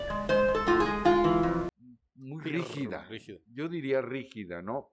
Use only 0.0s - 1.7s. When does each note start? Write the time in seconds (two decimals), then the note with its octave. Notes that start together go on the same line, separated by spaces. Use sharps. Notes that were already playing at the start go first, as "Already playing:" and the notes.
Already playing: D5
0.10 G#3
0.29 G#3 C5
0.48 G#3
0.55 A4
0.67 A2 F4
0.80 G#4
0.86 G#3
1.05 G#3 F4
1.24 E3
1.43 F2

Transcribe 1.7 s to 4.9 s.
muy rígida Rígida. yo diría rígida, ¿no?